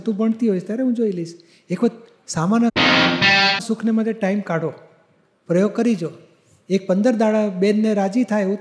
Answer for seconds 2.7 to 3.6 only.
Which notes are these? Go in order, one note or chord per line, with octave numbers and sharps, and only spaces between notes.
F2 D#3
G3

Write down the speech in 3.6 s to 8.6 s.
સુખને માટે ટાઈમ કાઢો. પ્રયોગ કરીજો એક પંદર દાડા બેનને રાજી થાય એવું